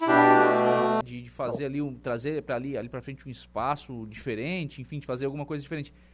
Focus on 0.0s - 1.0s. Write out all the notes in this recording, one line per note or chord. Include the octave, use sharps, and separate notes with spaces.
E4
B2 D4 G4
A3
A3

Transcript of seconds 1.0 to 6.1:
De, de fazer ali um, trazer para ali ali para frente um espaço diferente, enfim, de fazer alguma coisa diferente.